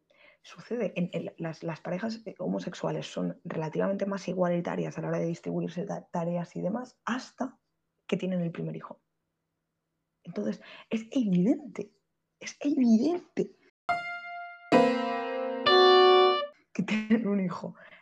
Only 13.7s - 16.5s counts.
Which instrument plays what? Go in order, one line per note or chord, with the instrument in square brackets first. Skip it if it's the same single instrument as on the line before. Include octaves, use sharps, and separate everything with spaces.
[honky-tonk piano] F5
A#3 C4 B4
[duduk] F#4 [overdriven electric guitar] D5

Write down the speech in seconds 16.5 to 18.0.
que tener un hijo